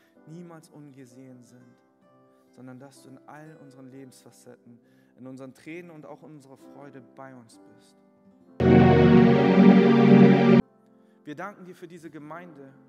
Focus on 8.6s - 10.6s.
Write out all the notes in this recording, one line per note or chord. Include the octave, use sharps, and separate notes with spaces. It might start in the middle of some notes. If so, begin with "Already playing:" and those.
Already playing: F2 C3 D#3 F#3 A#3 F#4
C#3 F#3 G3 A#3 G4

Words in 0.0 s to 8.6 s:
niemals ungesehen sind, sondern dass du in all unseren Lebensfacetten in unseren Tränen und auch in unserer Freude bei uns bist.